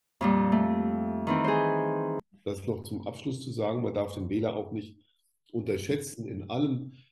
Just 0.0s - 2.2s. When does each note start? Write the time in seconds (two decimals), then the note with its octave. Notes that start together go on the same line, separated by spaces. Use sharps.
0.21 F2 A#2 G3
0.52 A3
1.27 D#3 E3 C4
1.44 G#4 C5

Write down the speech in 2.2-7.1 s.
das noch zum Abschluss zu sagen, man darf den Wähler auch nicht unterschätzen in allem.